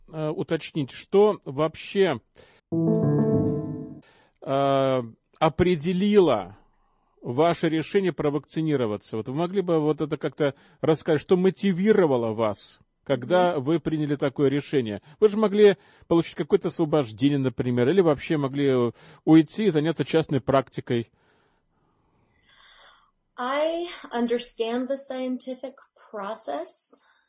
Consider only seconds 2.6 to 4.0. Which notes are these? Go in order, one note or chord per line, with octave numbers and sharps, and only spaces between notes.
E3
A3
D3
A3
G#1